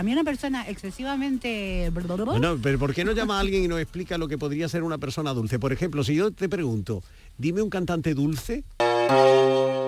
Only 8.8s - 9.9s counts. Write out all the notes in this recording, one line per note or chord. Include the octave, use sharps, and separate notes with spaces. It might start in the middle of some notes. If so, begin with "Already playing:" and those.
Already playing: A#2
C3